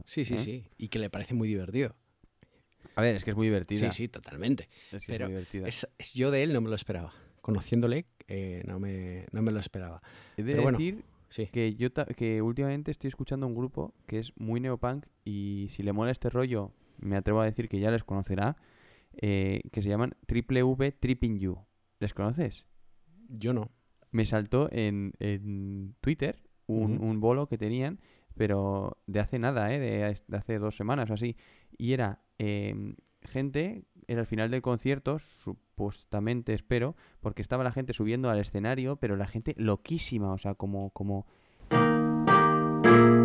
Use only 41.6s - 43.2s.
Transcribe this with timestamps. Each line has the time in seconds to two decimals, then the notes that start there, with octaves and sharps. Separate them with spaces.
41.71 D#3 A#3 D#4
42.27 D#3 A#3 D#4 G4
42.84 A#2 A#3 E4 G#4